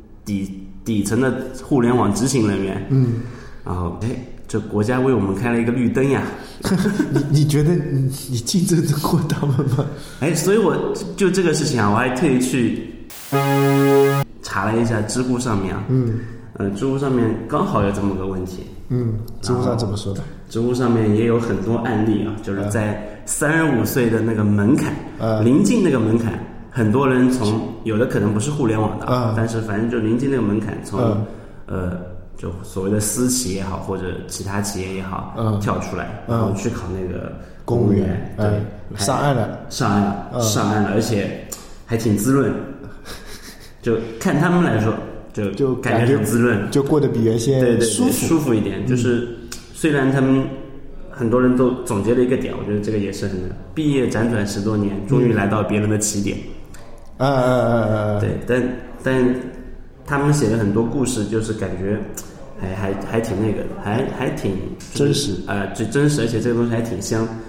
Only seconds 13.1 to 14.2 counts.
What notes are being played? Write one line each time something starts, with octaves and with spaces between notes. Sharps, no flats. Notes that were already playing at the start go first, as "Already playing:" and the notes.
C#3 G#4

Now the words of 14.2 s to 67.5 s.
查了一下知乎上面啊，嗯。呃，知乎上面刚好有这么个问题，嗯，知乎上怎么说的？知乎上面也有很多案例啊，就是在三十五岁的那个门槛，嗯临近那个门槛，很多人从有的可能不是互联网的啊，嗯但是反正就临近那个门槛，从、嗯呃就所谓的私企也好，或者其他企业也好，嗯。跳出来，嗯。然后去考那个公务员员，对，上岸了，上岸了，嗯。上岸了，而且还挺滋润，就看他们来说，就就感觉很滋润，就过得比原先对对对，舒服。舒服一点。就是虽然他们很多人都总结了一个点，我觉得这个也是很毕业辗转十多年，终于来到别人的起点。嗯嗯嗯嗯嗯，对，但但他们写的很多故事，就是感觉还还还挺那个的，还还挺真实啊，最、真实，而且这个东西还挺香。